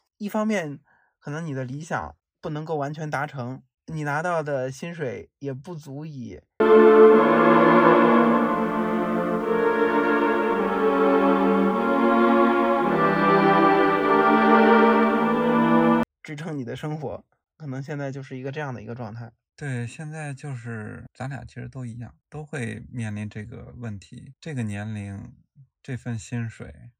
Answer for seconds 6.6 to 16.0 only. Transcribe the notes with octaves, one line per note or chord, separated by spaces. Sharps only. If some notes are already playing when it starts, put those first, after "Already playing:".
Already playing: A3 D4 F4 A4
E3 A#3 D4 F4 C#5
F3 A3 D4
A3 D4 F4 A#4 C#5
G3 C#4 F4 A4
A#3 C#4 F4
E3 G3 D4 G4
A3 D4 G4 A#4
E3 A#3 D4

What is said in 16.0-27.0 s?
支撑你的生活，可能现在就是一个这样的一个状态。对，现在就是咱俩其实都一样，都会面临这个问题。这个年龄，这份薪水，